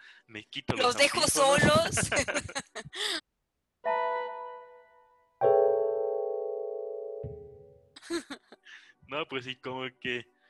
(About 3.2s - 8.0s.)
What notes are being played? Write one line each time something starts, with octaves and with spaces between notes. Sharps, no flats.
B4 E5 A5 A#5
G#4 A4 B4 C#5 E5 G5